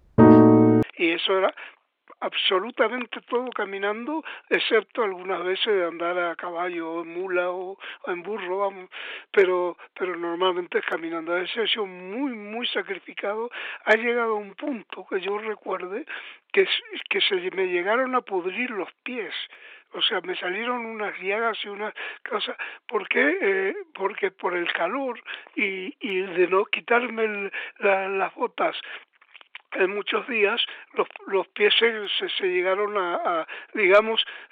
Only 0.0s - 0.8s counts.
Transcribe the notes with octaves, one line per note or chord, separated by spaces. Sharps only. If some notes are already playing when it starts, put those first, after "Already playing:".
A#2 A3 D#4 F#4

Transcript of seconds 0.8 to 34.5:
Y eso era absolutamente todo caminando, excepto algunas veces de andar a caballo o en mula o, en burro, vamos, pero, pero normalmente es caminando. Ese ha sido muy, muy sacrificado. Ha llegado a un punto que yo recuerde que, que se me llegaron a pudrir los pies o sea, me salieron unas llagas y unas cosas. ¿Por qué? Eh, porque por el calor y, y de no quitarme las botas en muchos días los, los pies se, se, llegaron a, a, digamos,